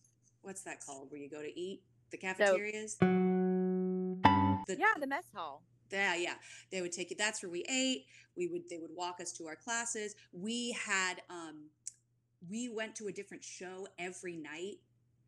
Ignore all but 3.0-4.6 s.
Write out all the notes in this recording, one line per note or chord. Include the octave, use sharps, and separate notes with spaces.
F#3
G2 C#4 A5 B5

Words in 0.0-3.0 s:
what's that called, where you go to eat the cafeterias.